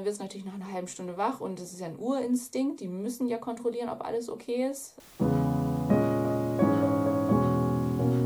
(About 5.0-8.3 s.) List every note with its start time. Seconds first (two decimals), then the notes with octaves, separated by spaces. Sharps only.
5.20 E2 C#3 G#3 B3
5.89 A#2 G#3 C#4 D#5
6.25 D#5
6.59 G#2 E3 G#3 C#4 C#5
6.83 C#5
7.06 C#5
7.29 E2 B2 G#3 C#4 C#5
7.99 B2 A#3 C#4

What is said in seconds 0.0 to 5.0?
wird es natürlich nach einer halben Stunde wach und das ist ja ein Urinstinkt. Die müssen ja kontrollieren, ob alles okay ist.